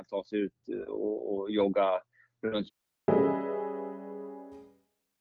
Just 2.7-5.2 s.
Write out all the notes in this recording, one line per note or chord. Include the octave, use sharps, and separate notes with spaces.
G3 C#4 G#4 B4 D#5 E5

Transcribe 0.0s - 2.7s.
ta sig ut och, och jogga runt